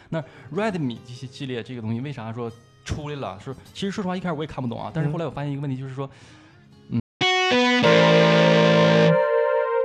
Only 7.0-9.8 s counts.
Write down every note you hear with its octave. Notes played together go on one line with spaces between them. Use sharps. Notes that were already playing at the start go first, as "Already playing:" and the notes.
F#4
B3 B4
E3 A3 A#4 C5 D5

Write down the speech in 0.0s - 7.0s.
那 Redmi 这些系列这个东西为啥说 出来了？说其实说实话一开始我也看不懂啊，但是后来我发现一个问题，就是说，嗯，